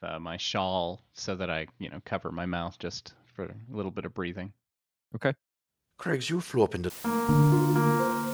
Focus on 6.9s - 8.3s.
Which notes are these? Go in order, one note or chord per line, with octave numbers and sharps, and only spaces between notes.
A#3
D3 A#3
F4
A#3
C5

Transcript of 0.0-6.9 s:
uh, my shawl so that I you know cover my mouth just for a little bit of breathing. Okay. Craigs, you flew up into